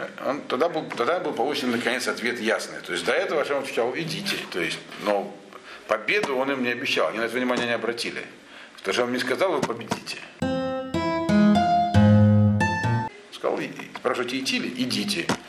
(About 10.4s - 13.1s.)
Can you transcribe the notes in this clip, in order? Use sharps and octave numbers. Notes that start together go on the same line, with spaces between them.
C4
E4
G#3
F5
G#2
A5
A#2